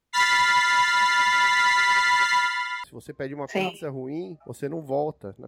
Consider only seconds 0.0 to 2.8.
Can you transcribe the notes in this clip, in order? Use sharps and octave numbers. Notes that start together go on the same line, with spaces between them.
B5 F6 A6 B6 C7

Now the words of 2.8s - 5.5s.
se você pede uma Sim. pizza ruim, você não volta na